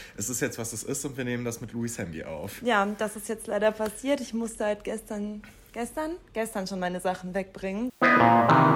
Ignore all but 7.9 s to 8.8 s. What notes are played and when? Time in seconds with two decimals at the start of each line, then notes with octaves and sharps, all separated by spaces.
8.02 B3 E4 C5 D5 D#5
8.20 A#2
8.49 C3 D#3 E3